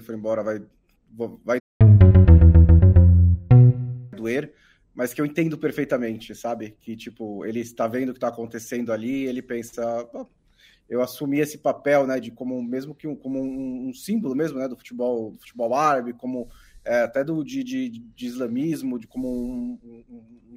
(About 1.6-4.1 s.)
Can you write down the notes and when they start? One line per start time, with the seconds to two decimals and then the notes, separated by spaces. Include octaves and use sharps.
1.81 A2
1.87 G#2
2.01 F#2
2.15 F#2
2.28 E2
2.41 E2
2.55 E2
2.69 E2
2.82 F#2
2.96 F2
3.51 B2